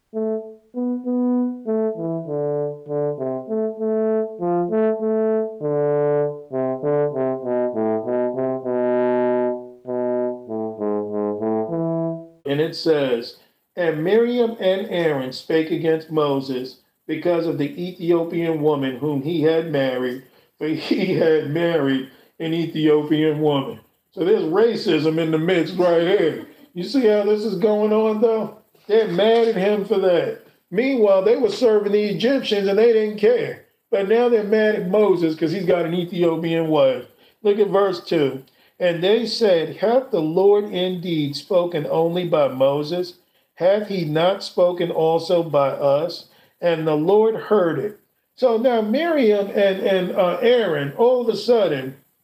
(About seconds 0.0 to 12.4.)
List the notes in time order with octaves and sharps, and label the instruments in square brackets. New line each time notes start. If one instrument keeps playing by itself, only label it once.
[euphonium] A3
B3
B3
A3
E3
D3
D3
C3
A3
A3
F3
A3
A3
D3
C3
D3
C3
B2
A2
B2
C3
B2
B2
A2
G#2
G#2
A2
E3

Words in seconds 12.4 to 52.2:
And it says, And Miriam and Aaron spake against Moses because of the Ethiopian woman whom he had married, for he had married an Ethiopian woman. So there's racism in the midst right here. You see how this is going on, though? They're mad at him for that. Meanwhile, they were serving the Egyptians and they didn't care. But now they're mad at Moses because he's got an Ethiopian wife. Look at verse 2. And they said, Hath the Lord indeed spoken only by Moses? Hath he not spoken also by us? And the Lord heard it. So now Miriam and, and uh, Aaron, all of a sudden,